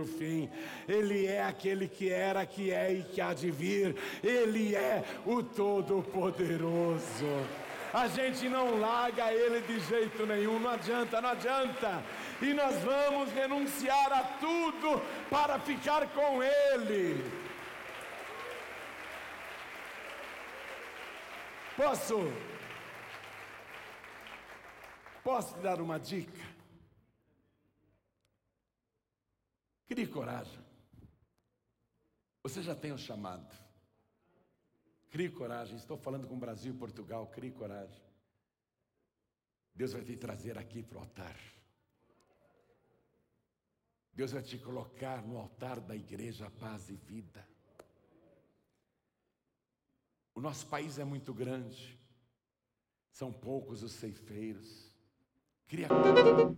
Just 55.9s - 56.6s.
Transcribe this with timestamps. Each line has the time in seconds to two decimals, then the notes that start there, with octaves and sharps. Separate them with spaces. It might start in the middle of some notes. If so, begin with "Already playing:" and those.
Already playing: E2 C3 D#3 F#3
56.03 G4
56.15 B4
56.25 A#4
56.36 A#4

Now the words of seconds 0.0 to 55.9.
fim, Ele é aquele que era, que é e que há de vir, Ele é o Todo-Poderoso. A gente não larga Ele de jeito nenhum, não adianta, não adianta. E nós vamos renunciar a tudo para ficar com Ele. Posso? Posso te dar uma dica? Crie coragem. Você já tem o chamado. Crie coragem. Estou falando com Brasil e Portugal. Crie coragem. Deus vai te trazer aqui para o altar. Deus vai te colocar no altar da igreja paz e vida. O nosso país é muito grande. São poucos os ceifeiros. Cria